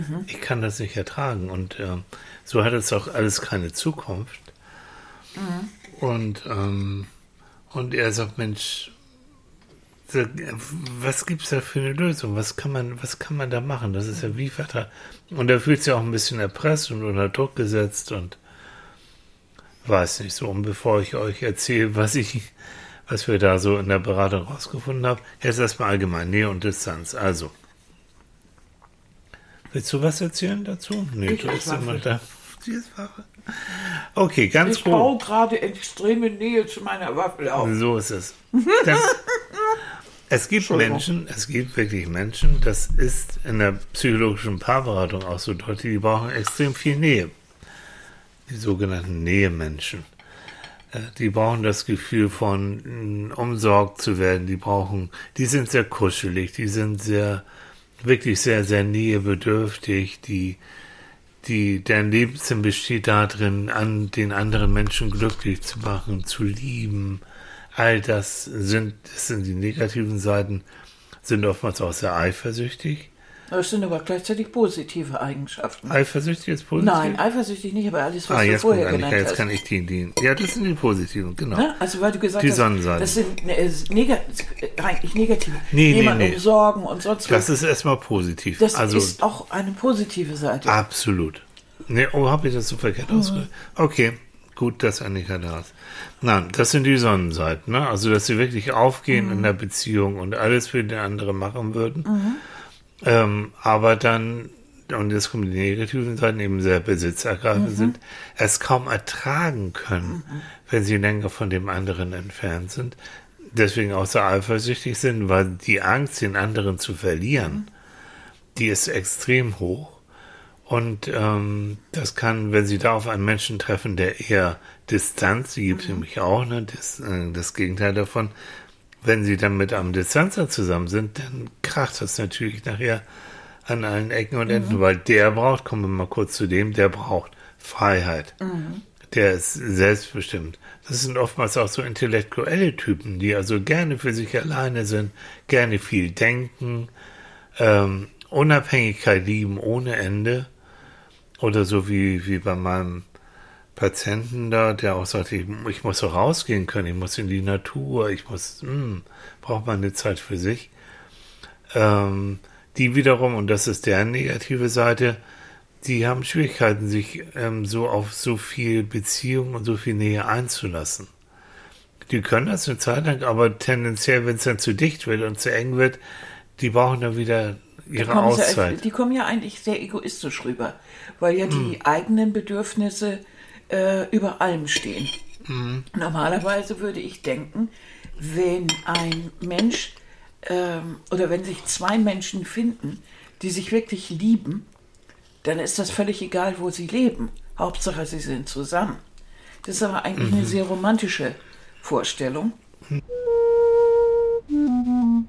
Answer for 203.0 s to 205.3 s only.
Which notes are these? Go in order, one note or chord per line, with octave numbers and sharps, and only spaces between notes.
B4
A#4
D4
B3
B3
A#3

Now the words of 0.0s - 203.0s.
ich kann das nicht ertragen. Und ähm, so hat es auch alles keine Zukunft. Und, ähm, und er sagt, Mensch, was gibt's da für eine Lösung? Was kann man, was kann man da machen? Das ist ja wie Vater. Und er fühlt sich auch ein bisschen erpresst und unter Druck gesetzt und weiß nicht so. Und bevor ich euch erzähle, was ich, was wir da so in der Beratung rausgefunden haben, jetzt erstmal allgemein Nähe und Distanz. Also. Willst du was erzählen dazu? Nee, Ich du bist immer da. Waffe. Okay, ganz Ich grob. baue gerade extreme Nähe zu meiner Waffel auf. So ist es. Dann, es gibt. Menschen, es gibt wirklich Menschen, das ist in der psychologischen Paarberatung auch so deutlich, die brauchen extrem viel Nähe. Die sogenannten Nähemenschen. Äh, Die brauchen das Gefühl von mh, umsorgt zu werden. Die brauchen, die sind sehr kuschelig, die sind sehr, wirklich sehr, sehr nähebedürftig. Die, die, deren Lebenssinn besteht darin, an den anderen Menschen glücklich zu machen, zu lieben. All das sind, das sind die negativen Seiten, sind oftmals auch sehr eifersüchtig. Das sind aber gleichzeitig positive Eigenschaften. Eifersüchtig ist positiv? Nein, eifersüchtig nicht, aber alles, was ah, du jetzt, vorher genannt jetzt hast. kann ich die, die, ja, das sind die positiven, genau. Ne? Also weil du gesagt Die hast, das sind äh, neg eigentlich negative. Nee, nee, nee. umsorgen und sonst Das was. ist erstmal positiv. Das also, ist auch eine positive Seite. Absolut. Nee, oh, habe ich das so verkehrt ausgedrückt? Okay, gut, dass Annika da ist. Nein, das sind die Sonnenseiten, ne? Also, dass sie wirklich aufgehen in der Beziehung und alles für den anderen machen würden. Ähm, aber dann, und jetzt kommen die negativen Seiten, eben sehr besitzergreifend sind, es kaum ertragen können, wenn sie länger von dem anderen entfernt sind. Deswegen auch so eifersüchtig sind, weil die Angst, den anderen zu verlieren, die ist extrem hoch. Und ähm, das kann, wenn Sie da auf einen Menschen treffen, der eher Distanz, die gibt es nämlich auch, ne, das, äh, das Gegenteil davon, wenn Sie dann mit einem Distanzer zusammen sind, dann kracht das natürlich nachher an allen Ecken und Enden, weil der braucht, kommen wir mal kurz zu dem, der braucht Freiheit. Der ist selbstbestimmt. Das sind oftmals auch so intellektuelle Typen, die also gerne für sich alleine sind, gerne viel denken, ähm, Unabhängigkeit lieben ohne Ende. Oder so wie, wie bei meinem Patienten da, der auch sagt, ich, ich muss so rausgehen können, ich muss in die Natur, ich muss, hm, braucht man eine Zeit für sich. Ähm, die wiederum, und das ist deren negative Seite, die haben Schwierigkeiten, sich ähm, so auf so viel Beziehung und so viel Nähe einzulassen. Die können das eine Zeit lang, aber tendenziell, wenn es dann zu dicht wird und zu eng wird, die brauchen dann wieder ihre Auszeit. die kommen ja eigentlich sehr egoistisch rüber, weil ja die eigenen Bedürfnisse äh, über allem stehen. Normalerweise würde ich denken, wenn ein Mensch ähm, oder wenn sich zwei Menschen finden, die sich wirklich lieben, dann ist das völlig egal, wo sie leben. Hauptsache, sie sind zusammen. Das ist aber eigentlich eine sehr romantische Vorstellung.